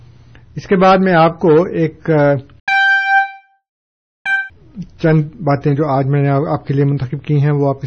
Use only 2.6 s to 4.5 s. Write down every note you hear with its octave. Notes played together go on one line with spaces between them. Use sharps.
G5
G5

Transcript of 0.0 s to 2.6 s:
اس کے بعد میں آپ کو ایک،